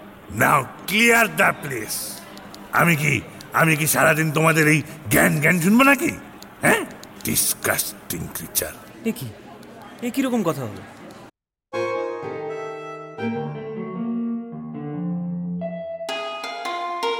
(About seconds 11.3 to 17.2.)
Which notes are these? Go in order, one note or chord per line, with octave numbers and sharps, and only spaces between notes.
F4 A#4 C5 G#5 C#6
D#4
D#3 G4 A4
E5
A#3 G4 A#4 G5
D2
A3
F#3
A#3
D#2
D3
F2
E5
G#4
F5
F4
A#4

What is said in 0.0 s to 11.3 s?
now clear the place আমি কি আমি কি সারাদিন তোমাদের এই জ্ঞান জ্ঞান শুনব নাকি? হ্যাঁ? ডিসকাস্টিং ক্রিচার এ কি? এ কীরকম কথা হলো?